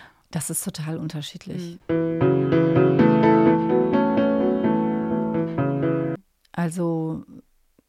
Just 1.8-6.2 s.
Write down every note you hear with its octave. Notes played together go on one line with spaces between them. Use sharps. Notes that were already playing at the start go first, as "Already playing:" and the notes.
E3
C#3 F#3
E3
C#3 F#3
E3 A3
E4 A4
E3 A3
F#3 B3
A3 C#4
A3 C#4
F#3 B3
E3 A3
E3 A3
E3
C#3
E3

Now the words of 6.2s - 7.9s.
Mhm. Also